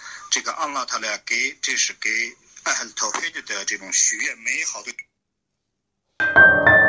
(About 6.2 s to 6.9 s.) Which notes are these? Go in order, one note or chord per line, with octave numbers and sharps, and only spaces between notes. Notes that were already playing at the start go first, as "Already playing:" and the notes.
Already playing: G6
G6
A6